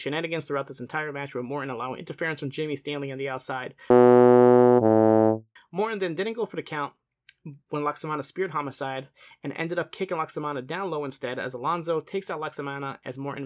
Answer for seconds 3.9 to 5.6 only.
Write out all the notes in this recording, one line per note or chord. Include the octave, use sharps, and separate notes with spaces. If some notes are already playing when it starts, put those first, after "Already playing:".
Already playing: B2
A2